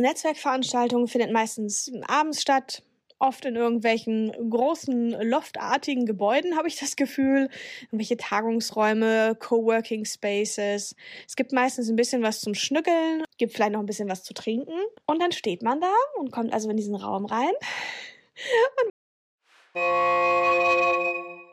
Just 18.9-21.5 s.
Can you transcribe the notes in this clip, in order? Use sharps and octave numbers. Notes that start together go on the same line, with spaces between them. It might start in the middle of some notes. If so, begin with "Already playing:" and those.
F3 C#6 D#7